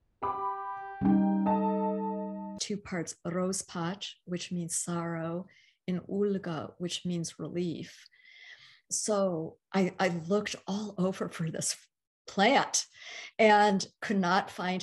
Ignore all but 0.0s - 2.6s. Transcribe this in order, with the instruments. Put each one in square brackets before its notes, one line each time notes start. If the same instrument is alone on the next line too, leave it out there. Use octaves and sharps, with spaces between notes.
[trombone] G4 [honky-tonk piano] B5 D6
[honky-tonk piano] C#3 G5 [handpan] G3 D#4
[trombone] A4 [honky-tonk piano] D#5 A5